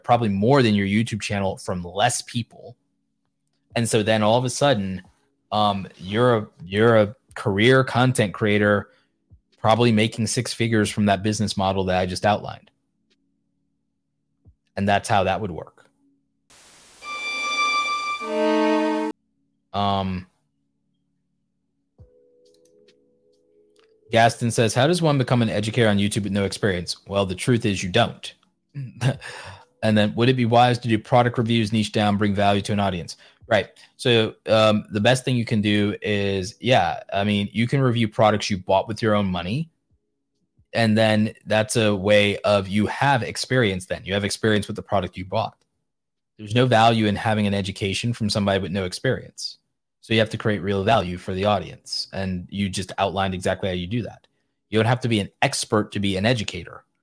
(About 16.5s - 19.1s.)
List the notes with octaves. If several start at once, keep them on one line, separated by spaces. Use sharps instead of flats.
D6
A3 D#4